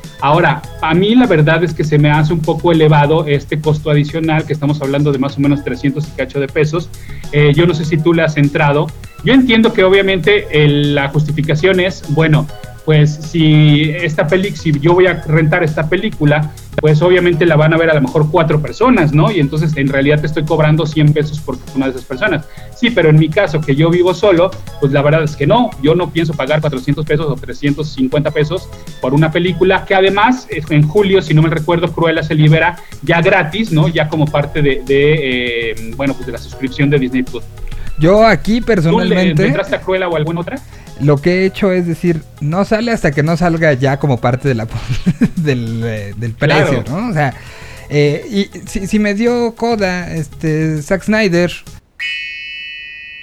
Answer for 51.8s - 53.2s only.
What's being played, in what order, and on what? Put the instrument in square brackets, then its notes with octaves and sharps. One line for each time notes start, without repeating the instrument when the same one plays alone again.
[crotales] A#6 B6 C#7 D#7 E7 F#7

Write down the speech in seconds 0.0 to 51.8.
Ahora, a mí la verdad es que se me hace un poco elevado este costo adicional, que estamos hablando de más o menos 300 y cacho de pesos. Eh, yo no sé si tú le has entrado. Yo entiendo que obviamente el- la justificación es, bueno, pues si esta película, si yo voy a rentar esta película, pues obviamente la van a ver a lo mejor cuatro personas, ¿no? Y entonces en realidad te estoy cobrando 100 pesos por una de esas personas. Sí, pero en mi caso, que yo vivo solo, pues la verdad es que no, yo no pienso pagar 400 pesos o 350 pesos por una película que además en julio, si no me recuerdo, Cruella se libera ya gratis, ¿no? Ya como parte de, de, eh, bueno, pues de la suscripción de Disney Plus. Yo aquí ¿Tú le, personalmente le entraste a Cruella o alguna otra? Lo que he hecho es decir, no sale hasta que no salga ya como parte de la del, eh, del precio, Claro. ¿no? O sea, eh, y si, si me dio coda este Zack Snyder